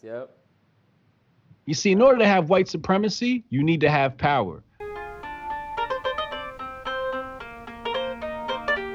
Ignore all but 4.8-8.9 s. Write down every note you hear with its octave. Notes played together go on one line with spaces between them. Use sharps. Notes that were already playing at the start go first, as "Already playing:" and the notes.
Already playing: G#4
F4
D4
D4
D4 A#4
C5
D4 C5
D#5
C4 D5
C4
C4 C5
C4
A#3
A#3
A#4
A#3 C5
D#4
A#3 C5
D5
G4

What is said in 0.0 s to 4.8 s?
Yep. You see, in order to have white supremacy, you need to have power.